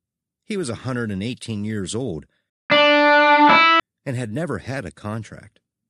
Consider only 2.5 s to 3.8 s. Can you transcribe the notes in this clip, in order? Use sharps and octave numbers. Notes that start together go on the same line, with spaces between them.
D4
E4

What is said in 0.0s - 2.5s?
He was a 118 years old